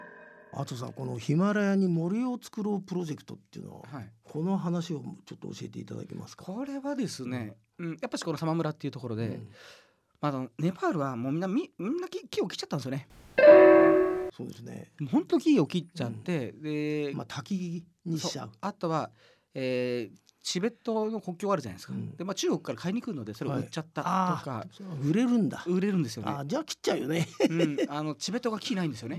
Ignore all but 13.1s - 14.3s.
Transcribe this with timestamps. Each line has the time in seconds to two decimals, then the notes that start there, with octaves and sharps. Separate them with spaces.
13.39 C5
13.43 D5
13.47 E4
13.51 F#4